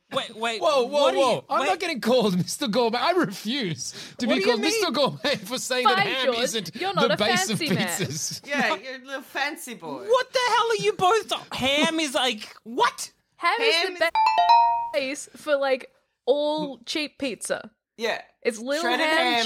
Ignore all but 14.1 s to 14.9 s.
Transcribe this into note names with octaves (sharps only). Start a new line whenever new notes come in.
A5
B5
F5
A#5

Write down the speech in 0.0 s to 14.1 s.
wait wait Whoa, whoa, what do you- whoa. I'm wait. not getting called Mr. Gourmet. I refuse to What be called? Mr. Gourmet for saying that Fine, ham George. isn't You're not the a base of fancy man. pizzas. Yeah, you're a little fancy boy. what the hell are you both ham is like what Ham, Ham is the is-